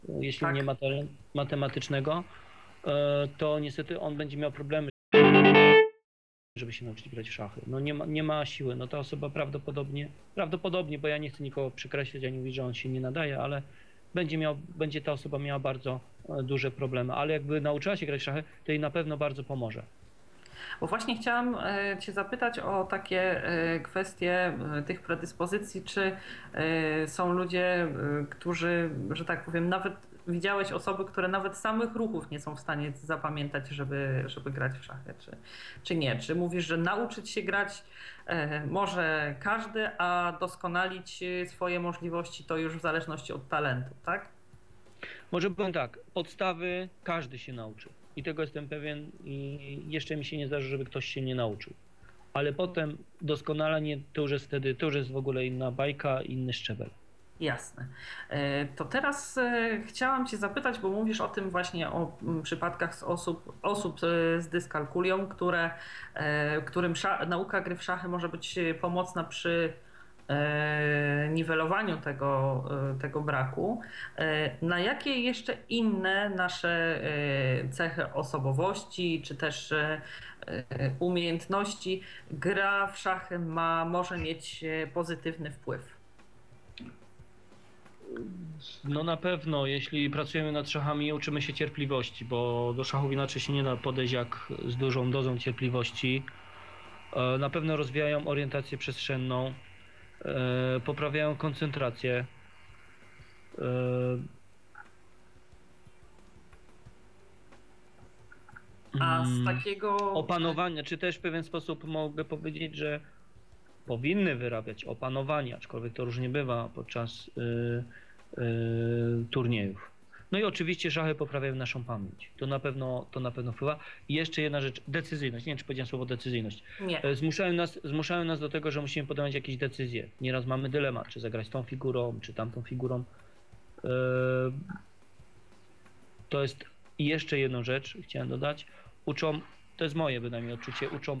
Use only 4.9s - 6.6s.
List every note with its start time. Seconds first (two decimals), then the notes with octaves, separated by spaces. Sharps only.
5.14 G2 A4
5.17 D3
5.24 G4
5.34 G4
5.44 G4
5.55 A4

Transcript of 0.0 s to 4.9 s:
Jeśli tak. nie ma matematycznego, E, to niestety on będzie miał problemy,